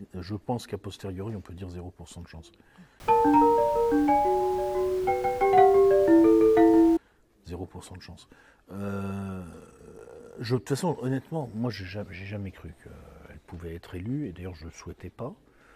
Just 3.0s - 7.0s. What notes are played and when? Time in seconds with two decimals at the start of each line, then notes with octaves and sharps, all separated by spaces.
3.08 A#4 A5
3.25 D4
3.34 A#5
3.41 A#4
3.58 D5
3.75 A#4
3.92 D4
4.08 D5 G#5
4.25 F#4
4.41 F#4
4.58 D5
4.75 F#4
4.91 F#4
5.07 B4 G5
5.24 B4 G5
5.41 G4 G5
5.53 F#5
5.57 G4 F5
5.74 G4
5.91 D5
6.08 E4
6.24 A4
6.41 A4
6.57 E4 F5
6.74 E4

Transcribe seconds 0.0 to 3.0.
Je pense qu'à posteriori, on peut dire 0% de chance.